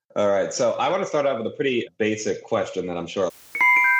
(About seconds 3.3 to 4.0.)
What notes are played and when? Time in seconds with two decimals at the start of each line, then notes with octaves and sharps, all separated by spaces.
3.55 C#7
3.61 B5 C7
3.76 D7
3.84 G6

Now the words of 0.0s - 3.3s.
All right. So I want to start out with a pretty basic question that I'm sure a